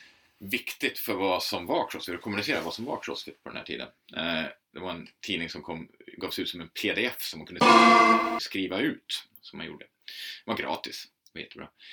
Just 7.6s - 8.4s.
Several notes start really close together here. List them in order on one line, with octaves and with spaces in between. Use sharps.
A3 F4 E4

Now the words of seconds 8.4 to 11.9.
skriva ut, som man gjorde. Det var gratis, det var jättebra.